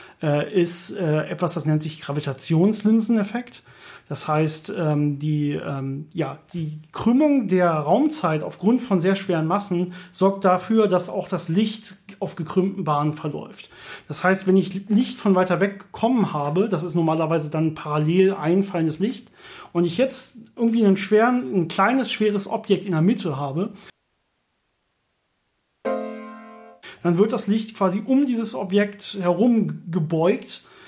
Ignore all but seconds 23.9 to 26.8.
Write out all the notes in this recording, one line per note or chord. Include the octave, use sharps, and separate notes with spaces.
A3 C4 C5 D#5 F5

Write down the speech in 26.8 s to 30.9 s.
dann wird das Licht quasi um dieses Objekt herum gebeugt